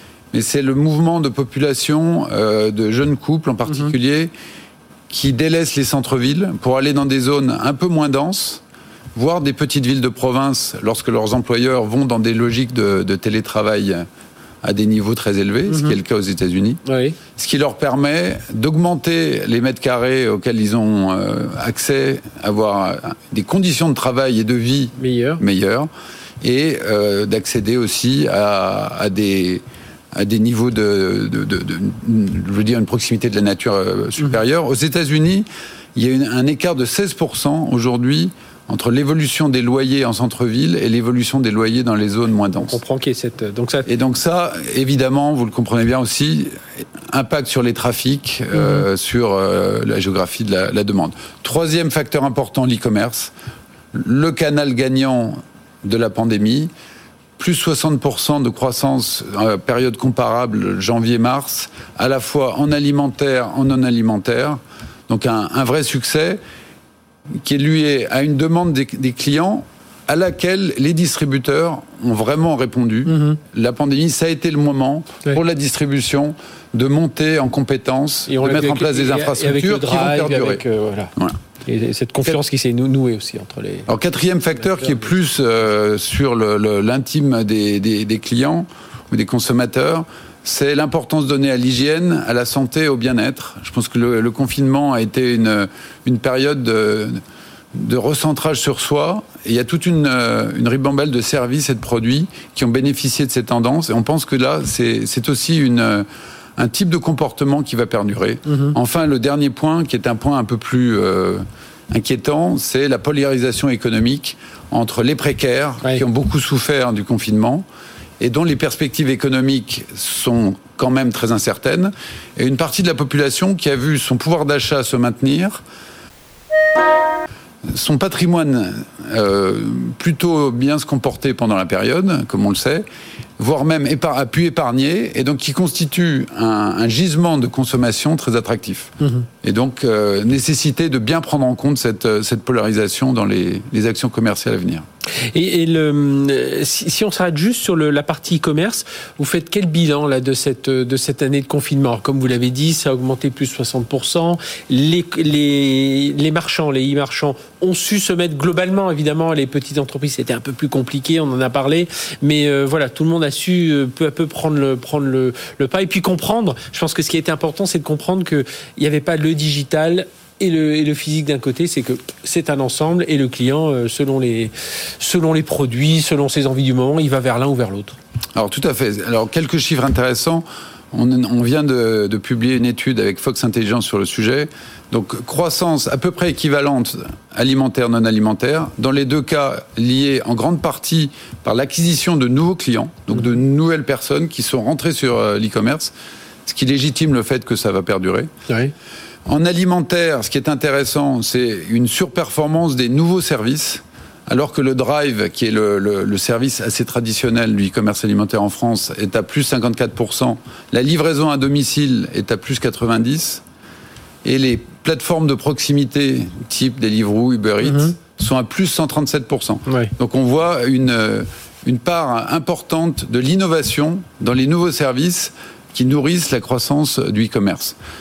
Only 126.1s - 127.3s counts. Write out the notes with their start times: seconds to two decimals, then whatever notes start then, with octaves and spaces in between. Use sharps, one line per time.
126.51 D#5
126.75 D#4 F4 C5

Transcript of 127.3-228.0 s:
son patrimoine euh, plutôt bien se comporter pendant la période, comme on le sait, voire même a pu épargner, et donc qui constitue un, gisement de consommation très attractif. Mhm. Et donc euh, nécessité de bien prendre en compte cette, euh, cette polarisation dans les, les actions commerciales à venir. Et, le, si, on s'arrête juste sur le, la partie e-commerce, vous faites quel bilan là de cette de cette année de confinement? Comme vous l'avez dit, ça a augmenté plus de 60%. Les, les, les marchands, les e-marchands ont su se mettre globalement, évidemment, les petites entreprises, c'était un peu plus compliqué, on en a parlé, mais euh, voilà, tout le monde a su euh, peu à peu prendre le, prendre le, le pas et puis comprendre. Je pense que ce qui était important, c'est de comprendre qu'il n'y avait pas le digital et le, et le physique d'un côté, c'est que c'est un ensemble et le client, euh, selon les, selon les produits, selon ses envies du moment, il va vers l'un ou vers l'autre. Alors tout à fait. Alors quelques chiffres intéressants. On, vient de, publier une étude avec Fox Intelligence sur le sujet. Donc croissance à peu près équivalente alimentaire non alimentaire. Dans les deux cas liés en grande partie par l'acquisition de nouveaux clients, donc de nouvelles personnes qui sont rentrées sur euh, l'e-commerce, ce qui légitime le fait que ça va perdurer. Oui. En alimentaire, ce qui est intéressant, c'est une surperformance des nouveaux services. Alors que le Drive, qui est le, le, le service assez traditionnel du e-commerce alimentaire en France, est à plus 54%, la livraison à domicile est à plus 90%, et les plateformes de proximité type Deliveroo, Uber Eats Mhm. sont à plus 137%. Ouais. Donc on voit une, une part importante de l'innovation dans les nouveaux services qui nourrissent la croissance du e-commerce.